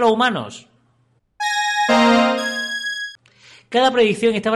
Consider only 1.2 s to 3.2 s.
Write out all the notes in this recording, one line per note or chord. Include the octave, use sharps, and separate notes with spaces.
G#5 A#6
A#3 C4 C5 D#5 F5 A#5
G#6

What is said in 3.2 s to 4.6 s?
Cada predicción estaba